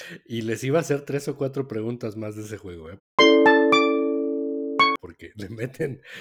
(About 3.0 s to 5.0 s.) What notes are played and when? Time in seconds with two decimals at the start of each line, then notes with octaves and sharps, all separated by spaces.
3.19 C#4 E4 A4 D5 C6
3.46 A5
3.72 D6
4.80 C#6